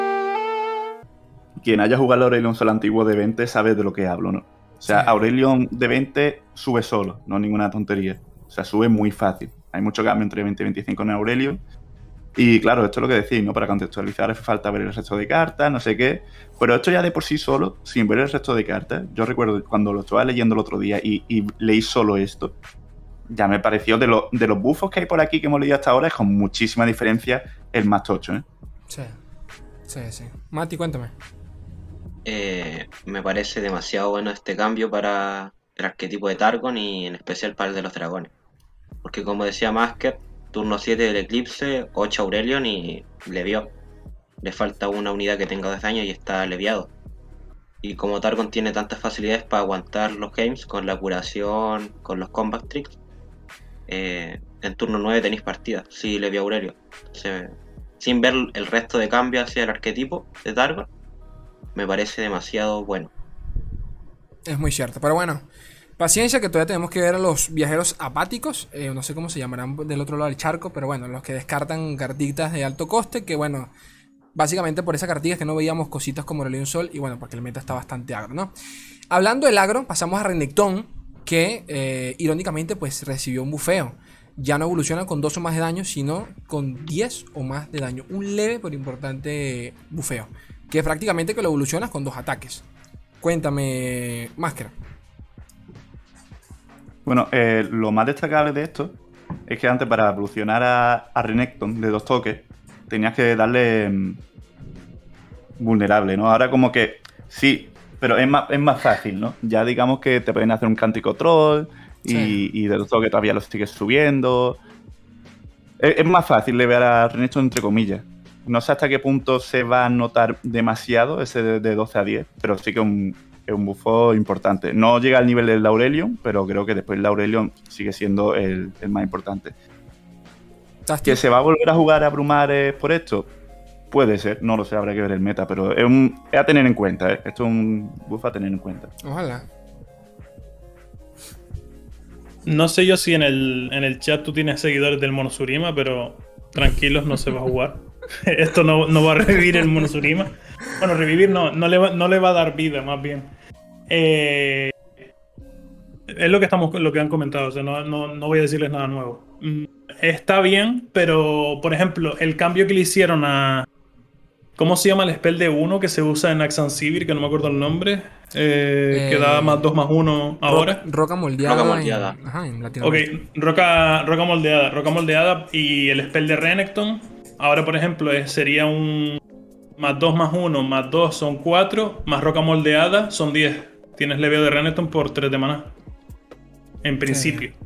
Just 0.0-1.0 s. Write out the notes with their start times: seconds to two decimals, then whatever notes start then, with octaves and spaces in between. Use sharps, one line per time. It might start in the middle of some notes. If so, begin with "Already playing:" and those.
Already playing: A#3 G4
0.35 A4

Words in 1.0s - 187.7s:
quien haya jugado Aurelion Sol antiguo de 20 sabe de lo que hablo, ¿no? O sea, Aurelion de 20 sube solo, no ninguna tontería. O sea, sube muy fácil. Hay mucho cambio entre 20 y 25 en Aurelion. Y claro, esto es lo que decís, ¿no? Para contextualizar hace falta ver el resto de cartas, no sé qué. Pero esto ya de por sí solo, sin ver el resto de cartas, yo recuerdo cuando lo estaba leyendo el otro día y, leí solo esto, ya me pareció de, de los bufos que hay por aquí que hemos leído hasta ahora, es con muchísima diferencia el más tocho, ¿eh? Sí, sí, sí. Mati, cuéntame. Eh, me parece demasiado bueno este cambio para el arquetipo de Targon y en especial para el de los dragones. Porque como decía Masker, turno 7 del Eclipse, 8 Aurelion y levió. Le falta una unidad que tenga 10 daño y está leviado. Y como Targon tiene tantas facilidades para aguantar los games con la curación, con los combat tricks, eh, en turno 9 tenéis partida, si levió Aurelio. sin ver el resto de cambio hacia el arquetipo de Targon, me parece demasiado bueno. Es muy cierto, pero bueno, paciencia que todavía tenemos que ver a los viajeros apáticos, eh, no sé cómo se llamarán del otro lado del charco, pero bueno, los que descartan cartitas de alto coste, que bueno, básicamente por esas cartitas que no veíamos cositas como Religion Sol y bueno, porque el meta está bastante agro, ¿no? Hablando del agro, pasamos a Renekton, que eh, irónicamente pues recibió un bufeo. Ya no evoluciona con 2 o más de daño, sino con 10 o más de daño. Un leve pero importante bufeo que prácticamente que lo evolucionas con dos ataques. Cuéntame, Máscara. Bueno, eh, lo más destacable de esto es que antes para evolucionar a, a Renekton de dos toques tenías que darle mm, vulnerable, ¿no? Ahora como que sí, pero es más, es más fácil, ¿no? Ya digamos que te pueden hacer un cántico troll y, de dos toques todavía lo sigues subiendo. Es, es más fácil de ver a Renekton entre comillas. No sé hasta qué punto se va a notar demasiado ese de, 12 a 10, pero sí que es un bufo importante. No llega al nivel del Aurelion, pero creo que después el Aurelion sigue siendo el, más importante. ¿Que se va a volver a jugar a Brumares por esto? Puede ser, no lo sé, habrá que ver el meta, pero es, un, a tener en cuenta, ¿eh? esto es un buff a tener en cuenta. Ojalá. No sé yo si en el, en el chat tú tienes seguidores del Monosurima, pero tranquilos, no se va a jugar. Esto no, va a revivir el Monosurima. Bueno, revivir no, no le, va, no le va a dar vida, más bien. Eh, es lo que estamos, lo que han comentado, o sea, no, voy a decirles nada nuevo. Mm, está bien, pero por ejemplo, el cambio que le hicieron a. ¿Cómo se llama el spell de 1 que se usa en Axan Civil? Que no me acuerdo el nombre. Eh, que da más 2 más 1 ahora. roca moldeada. Roca moldeada. ajá, en ok, roca, roca moldeada. Roca moldeada y el spell de Renekton Ahora, por ejemplo, sería un más 2 más 1 más 2 son 4, más roca moldeada son 10. Tienes leveo de Renekton por 3 de maná. En principio.